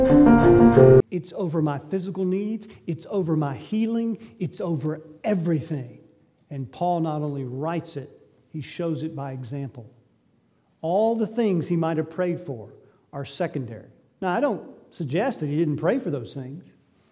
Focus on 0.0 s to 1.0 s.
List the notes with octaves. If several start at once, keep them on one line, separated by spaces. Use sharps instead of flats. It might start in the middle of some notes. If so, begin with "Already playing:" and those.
Already playing: C4
D3
A#3
A#2
A#3
C3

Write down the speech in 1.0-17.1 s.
It's over my physical needs. It's over my healing. It's over everything. And Paul not only writes it, he shows it by example. All the things he might have prayed for are secondary. Now, I don't suggest that he didn't pray for those things.